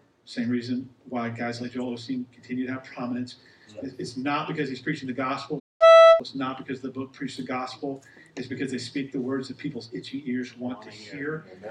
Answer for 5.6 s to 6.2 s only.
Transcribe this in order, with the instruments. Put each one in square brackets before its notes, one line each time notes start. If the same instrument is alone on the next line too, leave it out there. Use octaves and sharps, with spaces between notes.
[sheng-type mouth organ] E5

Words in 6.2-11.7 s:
It's not because the book preached the gospel. It's because they speak the words that people's itchy ears want to hear.